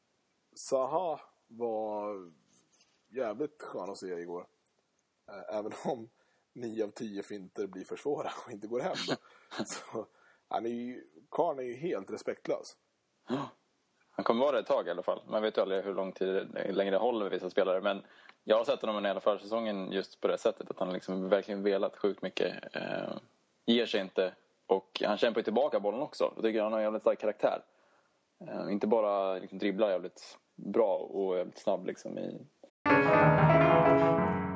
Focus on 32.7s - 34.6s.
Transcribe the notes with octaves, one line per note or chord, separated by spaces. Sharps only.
D4
C#3 C#4
E3 D#4
D4
D#2
D#2
C#3 E4
F4
E3
C#3 E4
E3
F#2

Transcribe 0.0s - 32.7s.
Zaha var jävligt skön att se igår. Eh, även om nio av tio finter blir för svåra och inte går hem. Då. Så, han är ju, karln är ju helt respektlös. Han kommer vara det ett tag i alla fall. Man vet ju aldrig hur lång tid längre det håller med vissa spelare. Men jag har sett honom under hela försäsongen just på det sättet. Att han liksom verkligen velat sjukt mycket. Eh, ger sig inte. Och han kämpar ju tillbaka bollen också. Jag tycker han har en jävligt stark karaktär. Eh, inte bara liksom dribblar jävligt bra och jävligt snabb liksom i